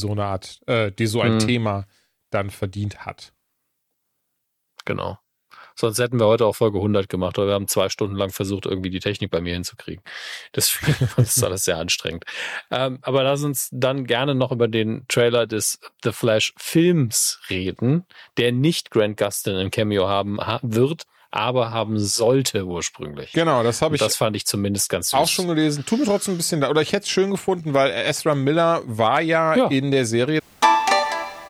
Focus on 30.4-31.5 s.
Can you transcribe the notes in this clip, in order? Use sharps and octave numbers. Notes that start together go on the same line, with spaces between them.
E4 A5 D6
G4 D5
E4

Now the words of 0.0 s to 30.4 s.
so eine Art, äh, die so ein mhm. Thema dann verdient hat. Genau. Sonst hätten wir heute auch Folge 100 gemacht, aber wir haben zwei Stunden lang versucht, irgendwie die Technik bei mir hinzukriegen. Deswegen ist alles sehr anstrengend. Ähm, aber lass uns dann gerne noch über den Trailer des The Flash Films reden, der nicht Grant Gustin im Cameo haben ha wird, aber haben sollte ursprünglich. Genau, das habe ich. Das fand ich zumindest ganz süß. Auch schon gelesen. Tut mir trotzdem ein bisschen da. Oder ich hätte es schön gefunden, weil Ezra Miller war ja, ja, in der Serie